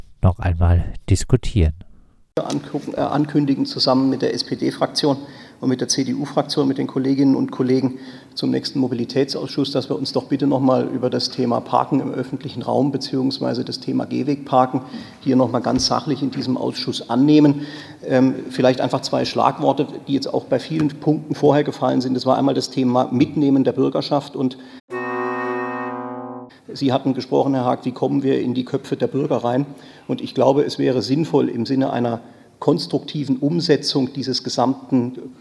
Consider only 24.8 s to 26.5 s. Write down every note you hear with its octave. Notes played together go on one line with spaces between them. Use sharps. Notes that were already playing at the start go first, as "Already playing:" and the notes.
B2 C4 F#4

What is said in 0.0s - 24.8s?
noch einmal diskutieren. Äh, ankündigen zusammen mit der SPD-Fraktion und mit der CDU-Fraktion, mit den Kolleginnen und Kollegen zum nächsten Mobilitätsausschuss, dass wir uns doch bitte nochmal über das Thema Parken im öffentlichen Raum beziehungsweise das Thema Gehwegparken hier nochmal ganz sachlich in diesem Ausschuss annehmen. Ähm, vielleicht einfach zwei Schlagworte, die jetzt auch bei vielen Punkten vorher gefallen sind. Das war einmal das Thema Mitnehmen der Bürgerschaft und